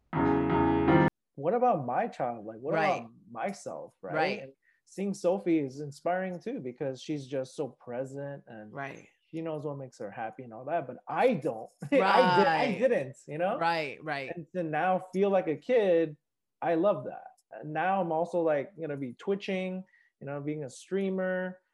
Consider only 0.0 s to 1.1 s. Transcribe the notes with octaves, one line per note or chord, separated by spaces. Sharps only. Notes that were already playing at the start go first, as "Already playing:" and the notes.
E2 C#3 F#3
E2 C#3 F#3
D#3 G3 C4 F4